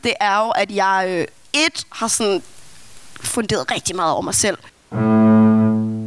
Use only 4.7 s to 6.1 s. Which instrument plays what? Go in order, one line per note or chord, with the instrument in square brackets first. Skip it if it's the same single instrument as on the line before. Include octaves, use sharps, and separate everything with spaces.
[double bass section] A2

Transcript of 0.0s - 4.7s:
Det er jo, at jeg øh, et har sådan funderet rigtig meget over mig selv.